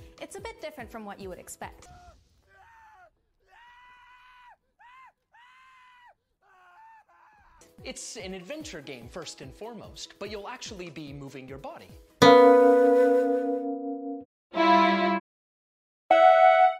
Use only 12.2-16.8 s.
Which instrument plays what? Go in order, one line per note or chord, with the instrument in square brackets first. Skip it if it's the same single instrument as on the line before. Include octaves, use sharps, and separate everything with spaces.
[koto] B3 [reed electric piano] C#4 A#4 F5 [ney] B4
[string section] G3 E4 F4
[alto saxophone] E5 [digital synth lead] F#5